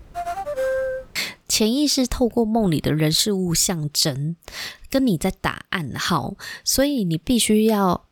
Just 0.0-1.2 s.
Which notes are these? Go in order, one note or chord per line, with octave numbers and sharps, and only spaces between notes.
F5
F5
G5
D5
C5